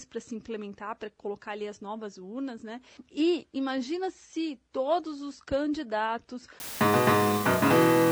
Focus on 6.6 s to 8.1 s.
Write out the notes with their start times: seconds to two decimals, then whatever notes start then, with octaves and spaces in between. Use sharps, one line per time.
6.81 G#2
6.94 B2
7.07 G#2
7.46 F#2 B2
7.62 G#2 C#3
7.70 B2 E3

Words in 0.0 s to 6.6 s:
para se implementar, para colocar ali as novas urnas, né? E imagina se todos os candidatos